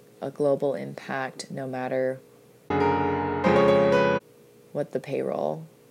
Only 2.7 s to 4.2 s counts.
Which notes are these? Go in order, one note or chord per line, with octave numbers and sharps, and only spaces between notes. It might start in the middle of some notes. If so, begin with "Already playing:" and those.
Already playing: F#1 F#2 D3 G#4
A#4
F2 C#3 F3 G#3 C5
C#5
C#5
B4